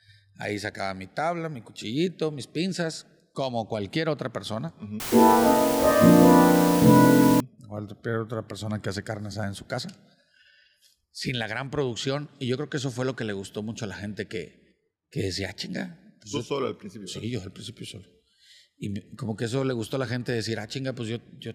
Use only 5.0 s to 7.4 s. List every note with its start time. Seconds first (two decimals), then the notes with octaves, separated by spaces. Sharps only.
5.12 A#3 E4 G4 A4 B4
5.44 C#4 D#5
5.80 C5 D5 D#5
6.00 F3 A#3 C4 D4
6.20 C4 B4 D5
6.81 C3 F3 A3 D4 D#4 B4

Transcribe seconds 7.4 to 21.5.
cualquier otra persona que hace carne asada en su casa, sin la gran producción. Y yo creo que eso fue lo que le gustó mucho a la gente que, que decía, ah, chinga. Pues ¿Tú solo al principio? Sí, yo al principio solo. Y como que eso le gustó a la gente decir, ah, chinga, pues yo, yo